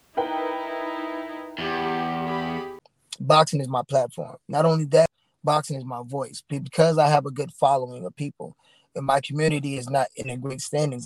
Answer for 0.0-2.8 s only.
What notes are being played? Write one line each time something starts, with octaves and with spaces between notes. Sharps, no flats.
D#4 E4 A#4 B4 G5
E2 G4
G4 G#4 B5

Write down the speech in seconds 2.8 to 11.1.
Boxing is my platform. Not only that, boxing is my voice because I have a good following of people and my community is not in a great standings.